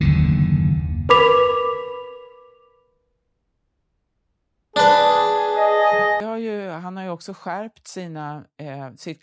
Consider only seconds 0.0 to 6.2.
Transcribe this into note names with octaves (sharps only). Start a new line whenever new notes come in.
F#1 D#2 D3
A#4 B4 B5 D6 B6 F7
D4 G#4 B4
D#5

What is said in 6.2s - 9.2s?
har ju, han har ju också skärpt sina, eh, sitt